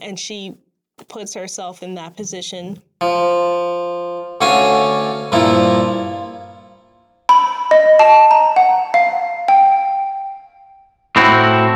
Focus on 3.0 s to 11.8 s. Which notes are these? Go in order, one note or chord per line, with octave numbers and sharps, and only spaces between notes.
F3
D2 D3 C#4 F#4 F5 G#5
G2 A#2 F3 A#3 E4
B5
D#5
A5
A#5
F#5
F5
G5
A2 C4 E4 F#4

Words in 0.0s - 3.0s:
And she puts herself in that position